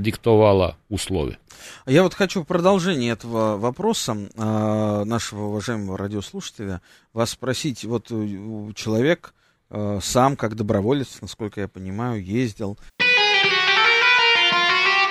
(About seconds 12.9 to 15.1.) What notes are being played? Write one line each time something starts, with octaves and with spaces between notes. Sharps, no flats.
B4
G#4
G4
G4
F#4
G4
A4
A#4
B4
A#4
F4
F4
F#4
G4